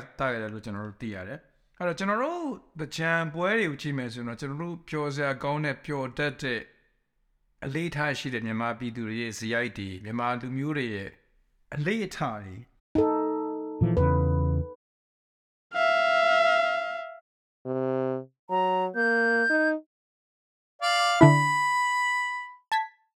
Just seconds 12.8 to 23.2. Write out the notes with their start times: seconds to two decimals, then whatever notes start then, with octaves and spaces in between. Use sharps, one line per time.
12.95 D#4 A4
13.81 A#2 E3 F3
13.97 E2 C#3 B4
15.74 E5 F5
17.66 C3
18.50 F#3 A#5
18.96 A#3 G6
19.50 D#4
20.82 D5 F5
21.21 D3 D4 E4 B5
22.72 A5 G#6 B6